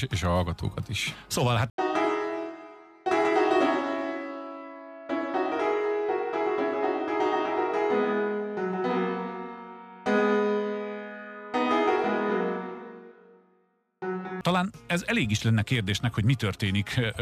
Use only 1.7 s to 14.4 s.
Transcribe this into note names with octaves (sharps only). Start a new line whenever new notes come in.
D#4 F#4
E4 G#4
F#4
E4 G#4
E4
D#4 F#4
F#4
C#4 E4
C#4 E4
D#4 F#4
A#4
E4 G#4
F#4 A#4
E4 G#4
F#4
C#4 E4
G#4
D#4 F#4
E4 G#4
D#4 F#4
D#4 F#4
E4 G#4
F#4 A#4
E4 G#4
G#3 B3
G#3
F#3
F#3
B3
F#3 A#3
G#3 B3
B3 D#4
E4 G#4
F#4 A#4
G#3 B3
F#3 A#3
F#3
F#3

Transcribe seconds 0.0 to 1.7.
és a hallgatókat is. Szóval hát